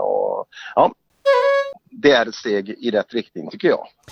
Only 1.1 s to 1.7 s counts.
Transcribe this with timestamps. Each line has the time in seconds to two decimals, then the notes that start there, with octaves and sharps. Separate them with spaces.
1.25 C#5
1.33 B4
1.42 C#5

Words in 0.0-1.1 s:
Och ja,